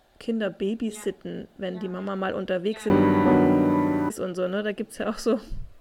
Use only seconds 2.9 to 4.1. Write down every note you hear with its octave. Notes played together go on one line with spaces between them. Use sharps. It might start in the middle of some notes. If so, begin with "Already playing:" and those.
Already playing: G2 D#3 F#3 G3 B3
G2 D#3 F#3 B3